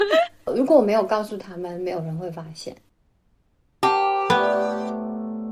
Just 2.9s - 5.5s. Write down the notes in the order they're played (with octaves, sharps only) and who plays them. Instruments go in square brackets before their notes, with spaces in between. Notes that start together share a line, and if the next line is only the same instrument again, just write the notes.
[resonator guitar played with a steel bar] G4 [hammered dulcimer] A#4 C5 [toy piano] F#5 A5 D6
[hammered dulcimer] A2 A3 D5 [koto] B3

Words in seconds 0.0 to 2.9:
如果我没有告诉他们，没有人会发现。